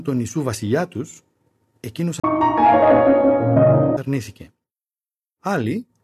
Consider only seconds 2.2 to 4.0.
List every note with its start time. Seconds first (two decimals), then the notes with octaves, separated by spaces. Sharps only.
2.23 D#4 C#6
2.40 D#4 A#5
2.57 A#3 G#5
2.66 F5
2.74 D#4 C#5
2.82 D#5
2.90 C#4 C#5
3.07 C#4
3.24 C#4
3.39 A#2
3.56 C#3 D#5
3.73 D#4 D#5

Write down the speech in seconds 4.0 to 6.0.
αρνήθηκε. Άλλοι,